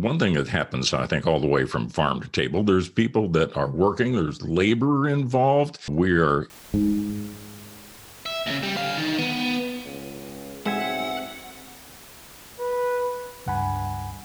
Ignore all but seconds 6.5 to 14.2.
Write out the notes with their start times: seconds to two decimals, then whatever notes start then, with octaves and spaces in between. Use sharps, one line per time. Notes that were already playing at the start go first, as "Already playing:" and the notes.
6.74 G#2
8.26 E5
8.47 D#2 C#3
8.63 G3
8.77 D3 F5
8.98 D#3
9.19 B3
9.85 C#2
10.66 B1 G#3 C4 E5 F#5 G#5
12.60 B4
13.46 C#2 G2 F#5 G#5 B5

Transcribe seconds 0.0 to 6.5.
one thing that happens, I think, all the way from farm to table, there's people that are working, there's labor involved. We are